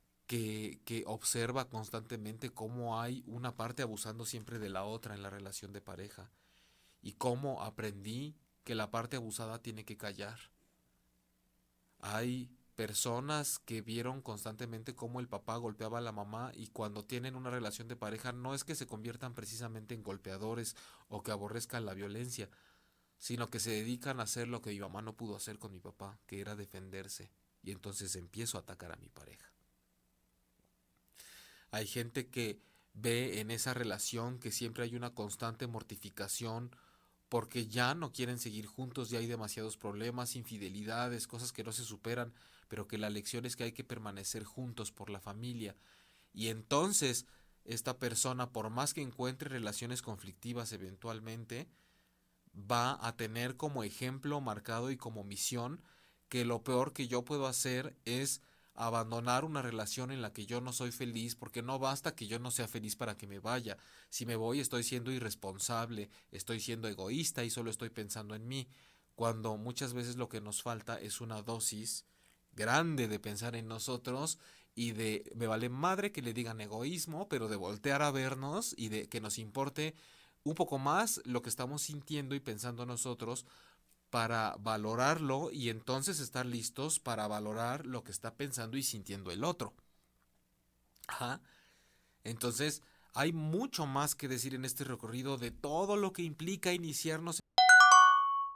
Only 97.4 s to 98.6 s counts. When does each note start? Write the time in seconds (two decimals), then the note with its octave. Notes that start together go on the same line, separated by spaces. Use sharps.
97.58 F#5
97.69 F#6
97.80 D6
97.92 C#6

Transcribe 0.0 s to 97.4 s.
que, que observa constantemente cómo hay una parte abusando siempre de la otra en la relación de pareja y cómo aprendí que la parte abusada tiene que callar. Hay personas que vieron constantemente cómo el papá golpeaba a la mamá y cuando tienen una relación de pareja no es que se conviertan precisamente en golpeadores o que aborrezcan la violencia, sino que se dedican a hacer lo que mi mamá no pudo hacer con mi papá, que era defenderse, y entonces empiezo a atacar a mi pareja. Hay gente que ve en esa relación que siempre hay una constante mortificación porque ya no quieren seguir juntos, ya hay demasiados problemas, infidelidades, cosas que no se superan, pero que la lección es que hay que permanecer juntos por la familia. Y entonces esta persona, por más que encuentre relaciones conflictivas eventualmente, va a tener como ejemplo marcado y como misión que lo peor que yo puedo hacer es abandonar una relación en la que yo no soy feliz, porque no basta que yo no sea feliz para que me vaya. Si me voy estoy siendo irresponsable, estoy siendo egoísta y solo estoy pensando en mí, cuando muchas veces lo que nos falta es una dosis grande de pensar en nosotros y de me vale madre que le digan egoísmo, pero de voltear a vernos y de que nos importe un poco más lo que estamos sintiendo y pensando nosotros para valorarlo y entonces estar listos para valorar lo que está pensando y sintiendo el otro. Ajá. Entonces, hay mucho más que decir en este recorrido de todo lo que implica iniciarnos